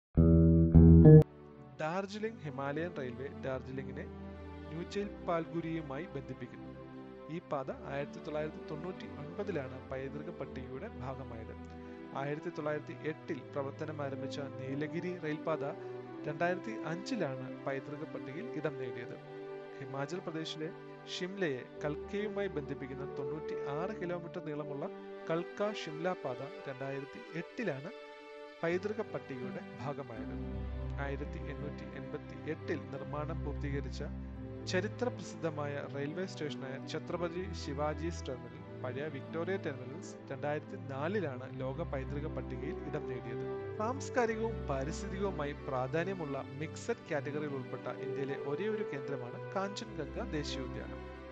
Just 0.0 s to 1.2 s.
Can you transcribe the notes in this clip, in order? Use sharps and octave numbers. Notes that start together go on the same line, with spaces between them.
E2
E2
D#3